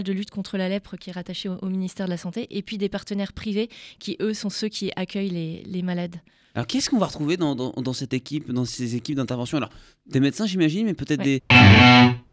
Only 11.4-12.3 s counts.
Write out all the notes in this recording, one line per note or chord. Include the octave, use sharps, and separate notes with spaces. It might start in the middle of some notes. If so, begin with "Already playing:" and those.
B2
G2
A2
B2